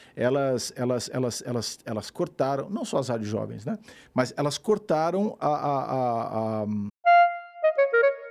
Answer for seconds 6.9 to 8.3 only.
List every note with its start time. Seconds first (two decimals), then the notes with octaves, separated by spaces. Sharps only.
7.06 F5
7.64 D#5
7.78 C#5
7.93 A#4
8.03 C#5